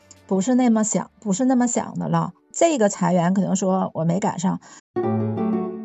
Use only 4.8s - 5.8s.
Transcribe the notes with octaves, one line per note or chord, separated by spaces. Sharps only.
F#4
A2 G4
G#4
F#3 A3 G4
F#4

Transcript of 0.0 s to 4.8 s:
不是那么想，不是那么想的了。这个裁员可能说我没赶上，